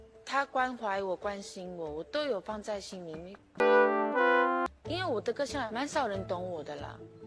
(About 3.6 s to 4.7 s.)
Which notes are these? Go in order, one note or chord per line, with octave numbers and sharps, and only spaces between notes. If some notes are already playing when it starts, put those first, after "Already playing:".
Already playing: A3 D4 G4 B4
C4 F4 B4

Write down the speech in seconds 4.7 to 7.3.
因为我的个性还蛮少人懂我的啦，